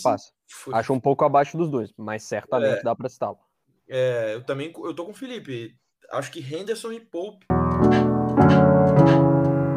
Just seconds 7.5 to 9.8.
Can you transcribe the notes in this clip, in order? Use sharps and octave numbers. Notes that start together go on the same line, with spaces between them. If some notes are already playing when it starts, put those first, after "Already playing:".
Already playing: E2 B2 F#3
B2 A3 D4 F#4
F#2 D3 F#3 A3 C#4
C#3 E3